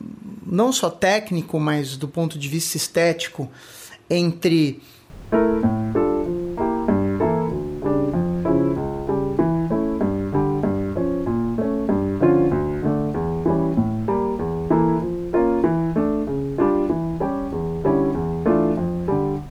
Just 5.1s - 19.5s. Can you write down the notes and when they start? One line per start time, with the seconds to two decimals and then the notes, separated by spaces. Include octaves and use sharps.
5.32 A3 E4 A#4
5.63 A2
5.95 G3 D4 F4 A4
6.26 F3
6.57 A#3 E4 G4
6.88 G2
7.20 E3 A#3 E4 A4
7.51 D2
7.82 C#3 G3 D4
8.14 F2
8.45 C#3 F3 C#4 E4
8.76 C#2
9.07 C#3 G3
9.39 E3
9.70 A3 C#4 E4
10.01 G2
10.32 D3 G3
10.63 G2
10.96 F3 C#4
11.26 A#2
11.58 A3 C#4
11.89 G2
12.20 D3 F3 C#4 F4
12.51 D2
12.82 D3 A3 D4
13.14 E2
13.46 E3 G3 C#4
13.77 A2
14.08 G3 A#3
14.39 E2
14.70 E3 A#3 E4 A4
15.02 F3
15.33 A#3 C#4 F4 A#4
15.64 E3
15.96 A3 D4
16.27 C#3
16.58 G3 D4 F4
16.90 E3
17.20 G3 C#4 G4
17.52 E2
17.84 D3 G3 C#4 E4
18.15 E2
18.46 E3 A3 D4 F4
18.77 F2
19.08 D3 G3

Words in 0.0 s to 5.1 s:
não só técnico, mas do ponto de vista estético, entre